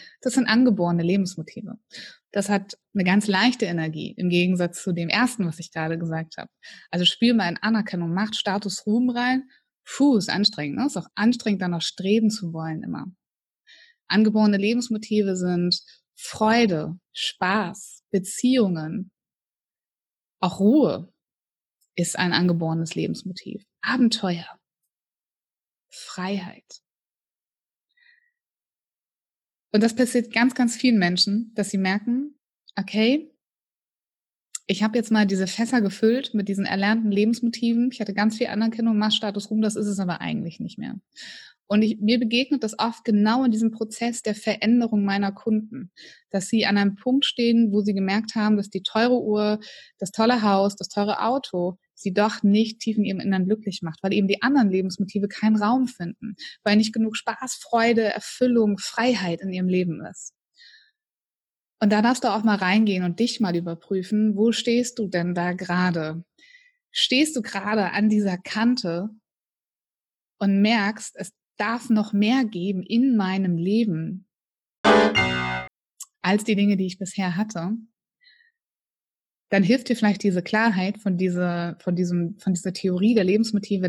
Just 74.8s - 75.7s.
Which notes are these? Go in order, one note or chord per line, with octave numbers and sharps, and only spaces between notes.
G#3 A3 D4 G4 G#4 B4
B1 C7 F7